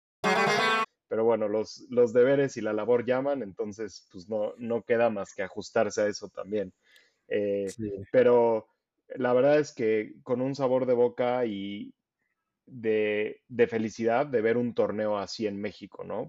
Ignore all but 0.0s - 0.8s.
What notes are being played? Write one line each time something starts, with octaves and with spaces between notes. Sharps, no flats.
F#3 G#3
G3 A3
G#3 A#3
A3 B3